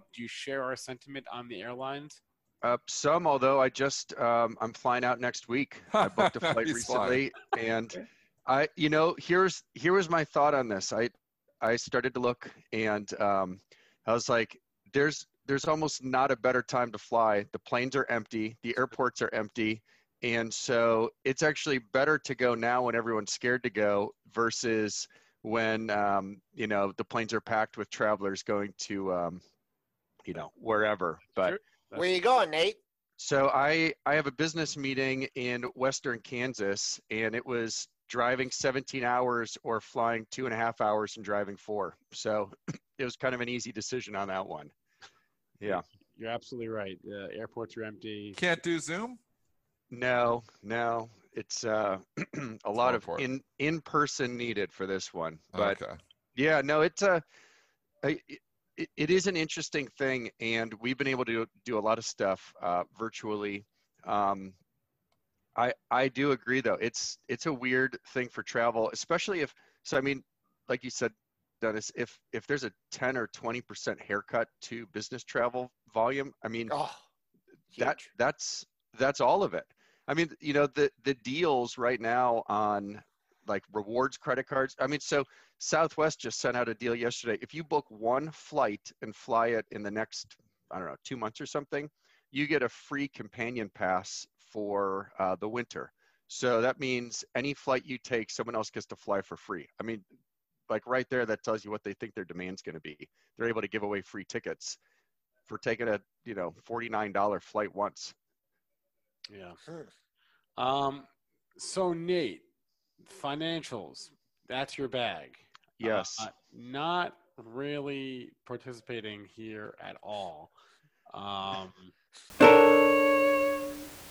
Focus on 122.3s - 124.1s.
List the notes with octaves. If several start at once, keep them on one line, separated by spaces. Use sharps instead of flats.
D4 A4 A#4 C#5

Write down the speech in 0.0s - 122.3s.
Do you share our sentiment on the airlines? Uh, some, although I just um, I'm flying out next week. I booked a flight recently, and I, you know, here's here was my thought on this. I I started to look, and um, I was like, there's there's almost not a better time to fly. The planes are empty, the airports are empty, and so it's actually better to go now when everyone's scared to go versus when um, you know the planes are packed with travelers going to um, you know wherever. But Sure. Where you going, Nate? so I I have a business meeting in Western Kansas, and it was driving 17 hours or flying two and a half hours and driving four. So it was kind of an easy decision on that one. Yeah. You're absolutely right. The airports are empty. Can't do Zoom. No, no, it's uh, a lot of important. in in person needed for this one. But okay. Yeah, no, it's a, a it, it is an interesting thing, and we've been able to do a lot of stuff uh, virtually. Um, I I do agree though. It's it's a weird thing for travel, especially if so. I mean, like you said, Dennis, if if there's a ten or twenty percent haircut to business travel volume, I mean, Oh, that huge. that's that's all of it. I mean, you know, the the deals right now on like rewards credit cards. I mean, so Southwest just sent out a deal yesterday. If you book one flight and fly it in the next, I don't know, two months or something, you get a free companion pass for uh, the winter. So that means any flight you take, someone else gets to fly for free. I mean, like right there, that tells you what they think their demand's going to be. They're able to give away free tickets for taking a you know forty nine dollar flight once. Yeah. Hmm. Um. So Nate, financials. That's your bag. Yes. Uh, not really participating here at all. Um,